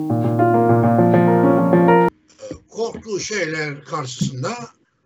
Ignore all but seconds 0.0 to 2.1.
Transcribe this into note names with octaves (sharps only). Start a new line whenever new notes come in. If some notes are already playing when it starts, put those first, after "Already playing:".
Already playing: D#3
A#2
A#2
F4
A#3
A#2
A#2
F3
F3
A#4
C#4
F3
F3
A#4